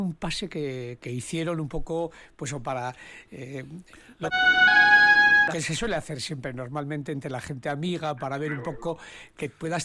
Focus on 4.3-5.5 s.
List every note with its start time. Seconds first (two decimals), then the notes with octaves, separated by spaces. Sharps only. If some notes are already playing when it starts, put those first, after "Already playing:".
Already playing: F#5
4.67 G#5